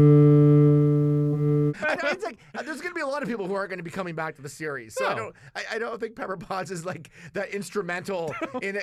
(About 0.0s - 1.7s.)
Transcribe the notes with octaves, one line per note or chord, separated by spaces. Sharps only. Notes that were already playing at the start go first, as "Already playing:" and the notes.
Already playing: D3
D3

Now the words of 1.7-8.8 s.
I know it's like uh, there's going to be a lot of people who aren't going to be coming back to the series. So I don't. I, I don't think Pepper Potts is like that instrumental in.